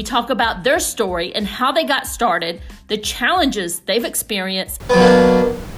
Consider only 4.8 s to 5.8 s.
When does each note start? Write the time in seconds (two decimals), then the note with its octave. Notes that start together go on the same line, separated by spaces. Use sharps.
4.90 B3
4.93 F#3
4.97 B2
5.01 A#3
5.04 D4